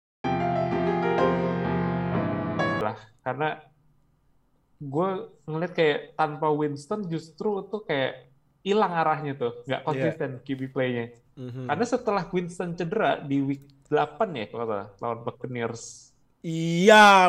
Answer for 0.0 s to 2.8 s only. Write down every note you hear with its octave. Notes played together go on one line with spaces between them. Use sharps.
E2 C3 F3 G5
F5
E5
E2 C3 F3 G4
G#4
A#4
E2 C3 F3 C5
E2 C3 F3
A#1 G#2 E3
E3 C#5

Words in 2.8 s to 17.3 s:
lah, karena gue ngeliat kayak tanpa Winston justru tuh kayak hilang arahnya tuh, nggak konsisten QB play-nya. Mhm. Karena setelah Winston cedera di week 8 ya kalau salah, lawan Buccaneers, Iya,